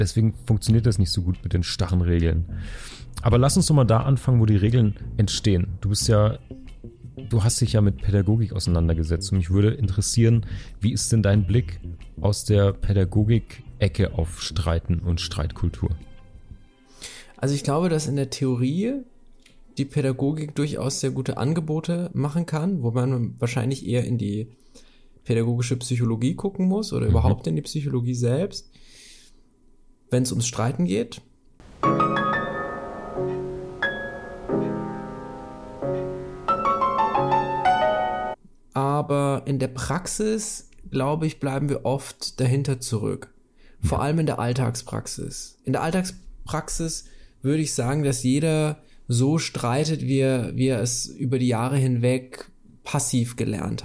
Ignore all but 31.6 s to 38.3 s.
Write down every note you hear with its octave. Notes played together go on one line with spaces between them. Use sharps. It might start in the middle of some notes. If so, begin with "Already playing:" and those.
C#3 E3 G#3 C#6
D#6
G#6
A6
C#3 F#3
G#6
C3 E3 G#3
C#3 F#3
E6
C#6
C6
A5
C#3 F#3 G#5
A5
F#5
D#5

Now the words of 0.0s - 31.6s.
deswegen funktioniert das nicht so gut mit den starren Regeln. Aber lass uns doch mal da anfangen, wo die Regeln entstehen. Du bist ja du hast dich ja mit Pädagogik auseinandergesetzt und mich würde interessieren, wie ist denn dein Blick aus der Pädagogik-Ecke auf Streiten und Streitkultur? Also ich glaube, dass in der Theorie die Pädagogik durchaus sehr gute Angebote machen kann, wo man wahrscheinlich eher in die pädagogische Psychologie gucken muss oder mhm. überhaupt in die Psychologie selbst, wenn es ums Streiten geht.